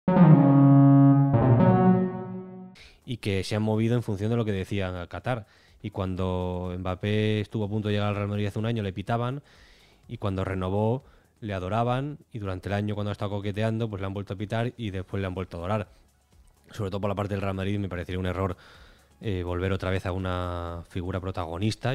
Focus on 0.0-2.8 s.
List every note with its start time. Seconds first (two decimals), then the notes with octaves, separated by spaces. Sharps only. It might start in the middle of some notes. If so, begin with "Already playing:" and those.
0.08 F#3
0.16 F3
0.23 D#3
0.32 C#3
1.34 A#2
1.41 C3
1.50 A#2
1.59 F#3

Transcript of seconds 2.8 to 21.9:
y que se han movido en función de lo que decían Qatar. Y cuando Mbappé estuvo a punto de llegar al Real Madrid hace un año, le pitaban, y cuando renovó, le adoraban, y durante el año, cuando ha estado coqueteando, pues le han vuelto a pitar y después le han vuelto a adorar. Sobre todo por la parte del Real Madrid, me parecería un error eh, volver otra vez a una figura protagonista.